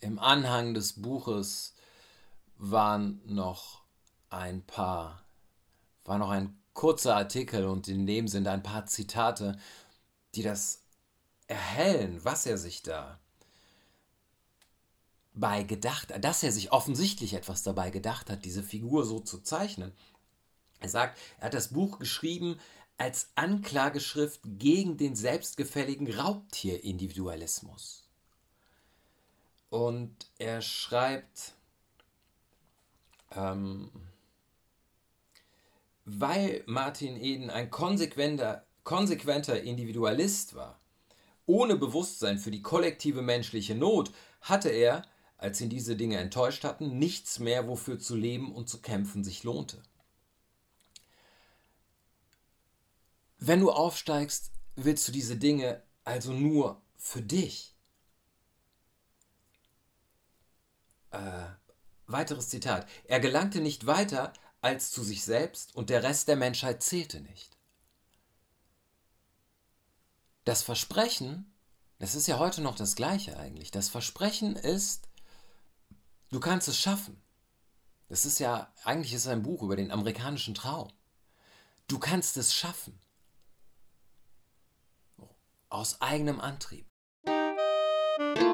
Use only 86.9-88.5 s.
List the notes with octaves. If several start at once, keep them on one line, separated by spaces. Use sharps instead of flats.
D#4 G4
D#5
D4
A3 A#3 E4 F4